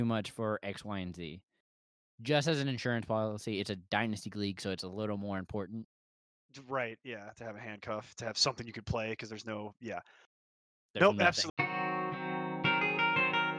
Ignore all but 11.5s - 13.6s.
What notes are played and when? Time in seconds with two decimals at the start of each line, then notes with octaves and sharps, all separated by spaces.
11.59 D#3 F#3 C4 F#4
12.12 D#3 F#3 C4
12.64 D#3 F#3 C4 A#4
12.81 G#4
12.99 A#4
13.16 D#3 F#3 C4 C5
13.33 A#4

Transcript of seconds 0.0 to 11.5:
much for X, Y, and Z? Just as an insurance policy, it's a dynasty league, so it's a little more important. Right, yeah, to have a handcuff, to have something you could play because there's no, yeah. There's Nope, nothing